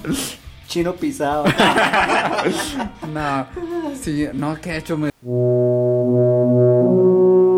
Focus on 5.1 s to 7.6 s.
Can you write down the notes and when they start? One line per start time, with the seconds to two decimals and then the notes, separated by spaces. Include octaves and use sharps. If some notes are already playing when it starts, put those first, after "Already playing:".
5.25 B2
6.05 B2
6.45 B2
6.84 F#3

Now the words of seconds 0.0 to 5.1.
Chino pisado. No, sí, no, que de hecho me